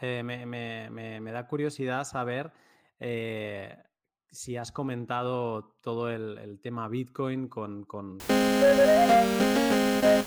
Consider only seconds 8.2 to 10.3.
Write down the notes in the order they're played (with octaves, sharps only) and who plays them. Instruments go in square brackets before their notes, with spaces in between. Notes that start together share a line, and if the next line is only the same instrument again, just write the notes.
[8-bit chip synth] G#3 C4
[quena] C#5
C#5
D#5
F5
[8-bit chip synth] G3 A#3 [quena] F5
[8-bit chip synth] G#3 C4
A#3 C#4
G#3 C4
[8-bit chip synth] G#3 C4 [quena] D#5